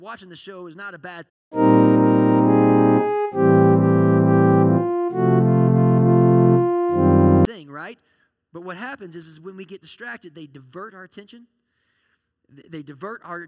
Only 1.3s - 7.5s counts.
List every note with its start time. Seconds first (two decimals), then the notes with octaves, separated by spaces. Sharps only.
1.54 A#2 G3 C4 D#4 A#4
1.99 A#4
2.45 G#4
3.34 A2 E3 G3 C4 G4
3.78 G4
4.22 G4
4.67 F4
5.12 C3 F3 A3 F#4
5.42 F4
5.71 F4
6.01 F4
6.91 F#2 D#3 G3 C4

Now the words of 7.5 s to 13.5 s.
thing, right? But what happens is, is when we get distracted, they divert our attention, they divert our